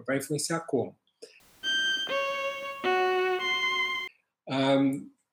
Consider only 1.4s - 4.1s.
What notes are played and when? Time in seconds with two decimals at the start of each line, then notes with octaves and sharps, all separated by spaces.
1.64 G6
2.10 C#5
2.84 F#4
3.42 C6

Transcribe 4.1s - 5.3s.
Um,